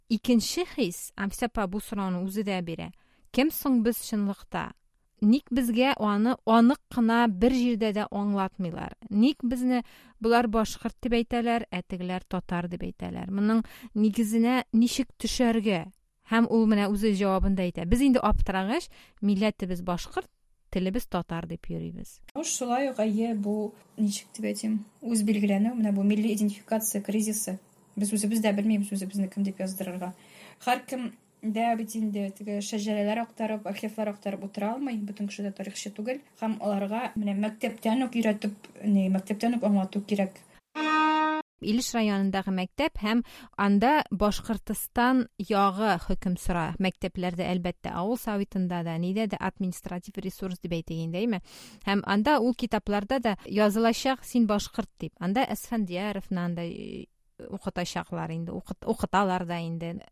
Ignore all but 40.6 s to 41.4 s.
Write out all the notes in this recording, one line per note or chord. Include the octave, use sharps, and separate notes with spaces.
D#4 D#5